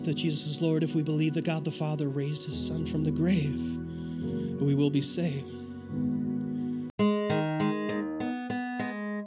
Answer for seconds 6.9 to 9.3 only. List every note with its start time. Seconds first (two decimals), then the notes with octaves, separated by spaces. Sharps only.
6.99 G#3
7.30 D#3
7.60 G#3
7.89 D#2
8.20 B3
8.50 B3
8.79 G#3